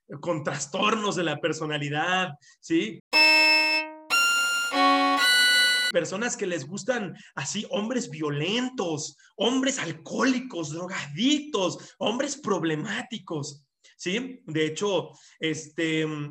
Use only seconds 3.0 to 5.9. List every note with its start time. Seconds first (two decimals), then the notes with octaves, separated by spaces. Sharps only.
3.12 D#4 E7
4.11 F6
4.72 C#4 F#4
5.18 F#6 B6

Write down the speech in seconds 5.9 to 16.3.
Personas que les gustan así, hombres violentos, hombres alcohólicos, drogadictos, hombres problemáticos, ¿sí? De hecho, este,